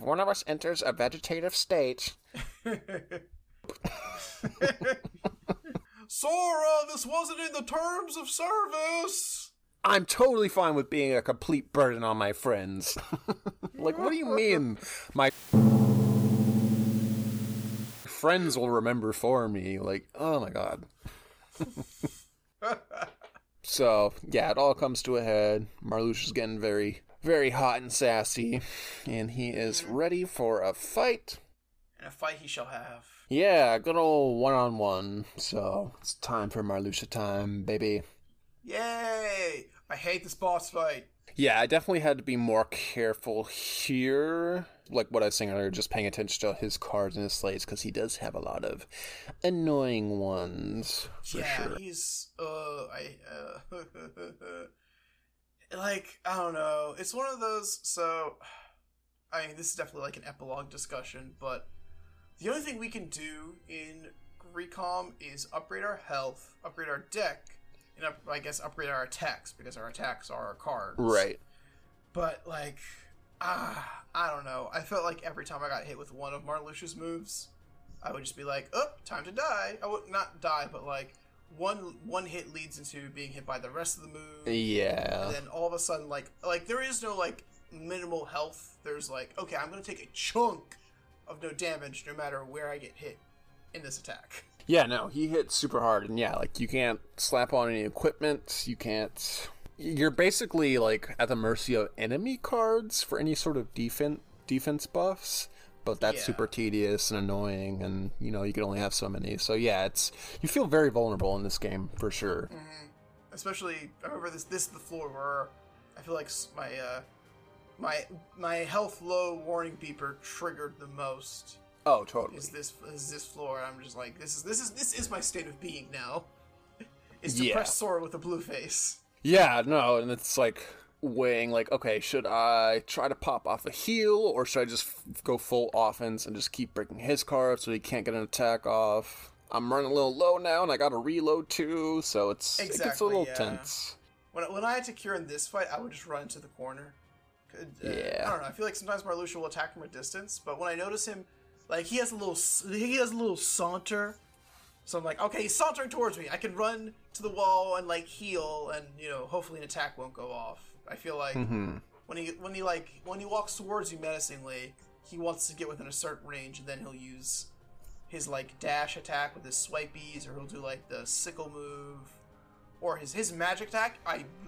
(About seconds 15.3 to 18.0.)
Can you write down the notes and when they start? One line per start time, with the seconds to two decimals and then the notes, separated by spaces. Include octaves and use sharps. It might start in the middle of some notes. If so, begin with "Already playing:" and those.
15.53 A2 C3 G#3 A3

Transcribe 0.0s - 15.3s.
one of us enters a vegetative state, Sora, this wasn't in the terms of service. I'm totally fine with being a complete burden on my friends. like, what do you mean? My